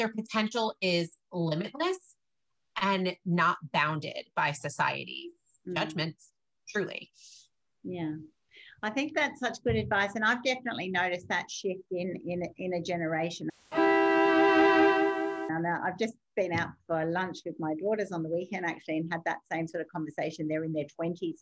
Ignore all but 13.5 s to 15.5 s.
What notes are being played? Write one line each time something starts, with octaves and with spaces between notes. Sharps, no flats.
E4 G4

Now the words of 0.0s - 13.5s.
their potential is limitless and not bounded by society mm. judgments, truly. Yeah. I think that's such good advice, and I've definitely noticed that shift in in in a generation.